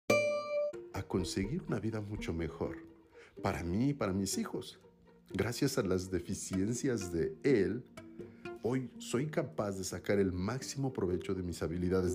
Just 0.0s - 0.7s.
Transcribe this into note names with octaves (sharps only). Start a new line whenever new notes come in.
D5